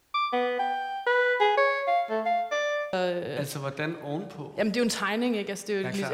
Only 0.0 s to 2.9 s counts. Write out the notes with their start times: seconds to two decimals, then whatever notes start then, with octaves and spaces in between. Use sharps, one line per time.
0.14 D6
0.33 B3
0.59 G5
1.07 B4
1.41 G#4
1.58 C#5
1.88 F5
2.10 A3
2.26 F5
2.52 D5